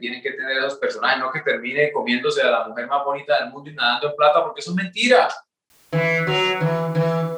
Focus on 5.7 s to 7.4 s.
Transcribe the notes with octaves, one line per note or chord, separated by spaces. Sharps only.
E3
F#3
E3
E3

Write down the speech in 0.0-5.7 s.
tienen que tener esos personajes, no que termine comiéndose a la mujer más bonita del mundo y nadando en plata, porque eso es mentira.